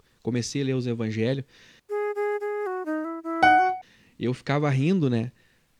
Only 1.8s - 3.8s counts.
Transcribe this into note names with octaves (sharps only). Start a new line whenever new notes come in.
G#4
G#4
G#4
F#4
D#4
E4
E4
D#4 F#5
F#4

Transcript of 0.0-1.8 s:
comecei a ler os evangelhos,